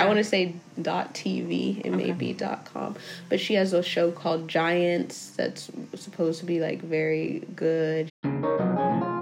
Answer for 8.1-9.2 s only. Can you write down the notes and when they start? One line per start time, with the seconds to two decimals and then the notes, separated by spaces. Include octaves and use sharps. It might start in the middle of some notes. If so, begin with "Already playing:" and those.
8.24 D#2 C#3
8.43 D#4 A#4 C#5
8.58 F2 C3 F#3 B3 F4 D#5
8.76 F3 C#4 G#4
8.89 A2 C3 D#3 F3
9.01 F4